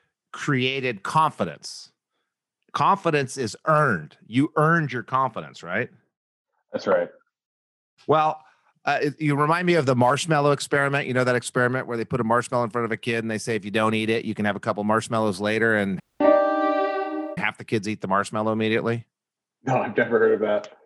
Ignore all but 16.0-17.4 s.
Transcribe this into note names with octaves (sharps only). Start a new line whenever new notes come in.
D4 D#4 G4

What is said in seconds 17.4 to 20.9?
half the kids eat the marshmallow immediately. No, I've never heard of that.